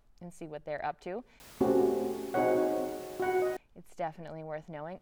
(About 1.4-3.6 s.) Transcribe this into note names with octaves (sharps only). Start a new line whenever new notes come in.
A3 C4 C#4 F#4 G4
C4 D#4 F#4 G#4 C#5 F#5
F#4 F#5
D#5